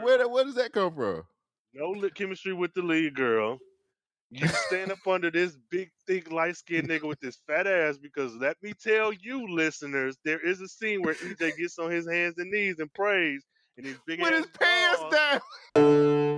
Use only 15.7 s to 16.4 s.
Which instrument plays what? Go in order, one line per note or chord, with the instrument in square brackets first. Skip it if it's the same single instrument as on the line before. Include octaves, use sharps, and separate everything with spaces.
[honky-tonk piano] D3